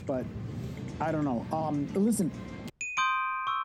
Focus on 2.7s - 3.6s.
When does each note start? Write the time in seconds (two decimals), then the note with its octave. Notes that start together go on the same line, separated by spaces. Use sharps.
2.81 D#7
2.97 C6 D#6 G6 D7
3.47 C#6 E6